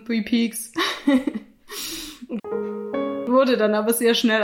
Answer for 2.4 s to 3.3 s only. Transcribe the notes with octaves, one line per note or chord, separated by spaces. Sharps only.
G#4
G#3 A#4
C#4 C#5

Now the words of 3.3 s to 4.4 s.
wurde dann aber sehr schnell